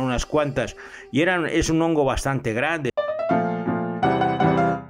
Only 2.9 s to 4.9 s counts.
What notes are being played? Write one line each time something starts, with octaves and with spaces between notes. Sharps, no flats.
D5
D#5
E5
A#2 F3 A3 F5
A#2 F3 A3
E2 C3 E3 G3 C4 F#5
F#5
E2 C3 E3 G3 C4 F#5
F5